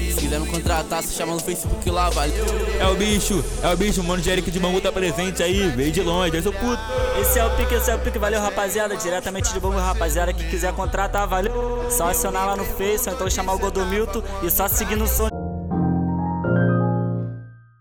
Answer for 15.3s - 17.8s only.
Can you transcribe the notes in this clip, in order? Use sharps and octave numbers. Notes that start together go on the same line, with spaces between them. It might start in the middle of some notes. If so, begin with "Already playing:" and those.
Already playing: F1 D#2 D3 F3 F5
F2 C3 D#3 G5
G5
G5
A#5
G#5
A#5
A#1 A#2 F3 G#3 C4 F6
G6
D#6
G#5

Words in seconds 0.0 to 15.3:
quiser me contratar, se chama no Facebook lá, valeu? É o bicho, é o bicho. O mano de Eric de Bangu tá presente aí. Veio de longe, é seu puto. Esse é o pique, esse é o pique, valeu rapaziada. Diretamente de Bangu, rapaziada. Que quiser contratar, valeu? Só acionar lá no Face, ou então chamar o Godomilton e só seguir no som